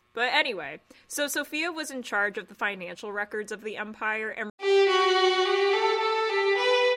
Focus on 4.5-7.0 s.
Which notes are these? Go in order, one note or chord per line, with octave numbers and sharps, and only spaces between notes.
G4
F#4
G4
A4
A4
G4
B4